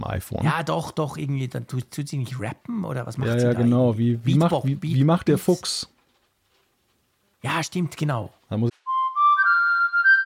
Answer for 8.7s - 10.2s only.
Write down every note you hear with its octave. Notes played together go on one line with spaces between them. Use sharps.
C6
D6
G6
F6
F6
G6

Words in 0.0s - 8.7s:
iPhone? Ja, doch, doch, irgendwie, dann tut, tut sie nicht rappen oder was macht ja, sie ja, da? Ja, genau, wie, wie, macht, wie, wie macht der Fuchs? Ja, stimmt, genau. Da muss